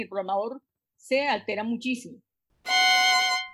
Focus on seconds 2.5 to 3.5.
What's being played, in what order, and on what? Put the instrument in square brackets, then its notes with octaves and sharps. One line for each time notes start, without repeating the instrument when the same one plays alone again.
[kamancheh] F#5 [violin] C6